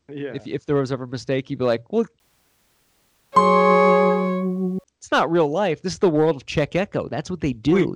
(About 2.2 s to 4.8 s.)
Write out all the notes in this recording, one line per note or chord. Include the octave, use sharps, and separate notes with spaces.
F#3 G#4 C#5 C6